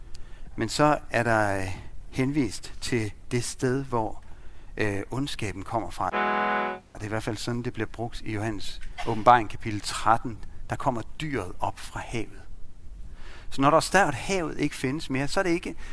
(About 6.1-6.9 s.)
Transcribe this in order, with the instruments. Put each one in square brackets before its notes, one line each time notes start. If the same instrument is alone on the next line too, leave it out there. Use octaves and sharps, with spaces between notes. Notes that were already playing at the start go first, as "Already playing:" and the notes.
[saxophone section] B2 E3 F#3 [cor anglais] G#3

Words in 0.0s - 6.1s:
Men så er der øh, henvist til det sted, hvor øh, ondskaben kommer fra.